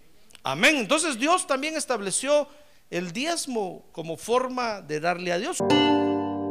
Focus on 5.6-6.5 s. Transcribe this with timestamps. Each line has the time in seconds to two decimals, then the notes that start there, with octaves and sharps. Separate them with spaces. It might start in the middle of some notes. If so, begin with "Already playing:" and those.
Already playing: G2 D3 G3 A#3
5.70 D4